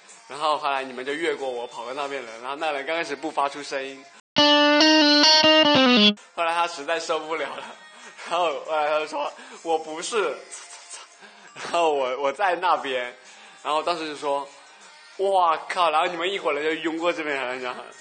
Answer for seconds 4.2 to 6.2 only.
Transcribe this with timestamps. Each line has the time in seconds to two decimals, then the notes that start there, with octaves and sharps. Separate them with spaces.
4.38 D4
4.80 D#4
5.01 D4
5.23 D#4
5.44 D#4
5.65 D4
5.76 C4
5.86 B3
5.97 G#3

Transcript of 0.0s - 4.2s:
然后后来你们就越过我跑到那边了，然后那人刚开始不发出声音，